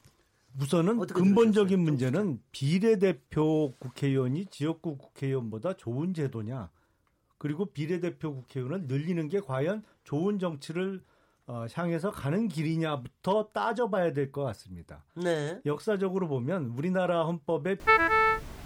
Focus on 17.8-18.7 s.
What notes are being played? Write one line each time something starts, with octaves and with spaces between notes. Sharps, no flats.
A4
E4
A4